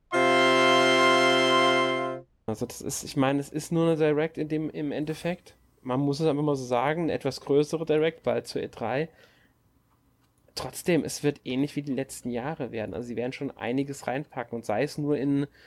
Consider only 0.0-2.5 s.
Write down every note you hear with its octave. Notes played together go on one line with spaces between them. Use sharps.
C3 F4 C5 E5 F5 C6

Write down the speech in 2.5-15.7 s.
Also das ist, ich meine, es ist nur eine Direct in dem, im Endeffekt. Man muss es einfach mal so sagen, eine etwas größere Direct, bald zur E3. Trotzdem, es wird ähnlich wie die letzten Jahre werden. Also sie werden schon einiges reinpacken und sei es nur in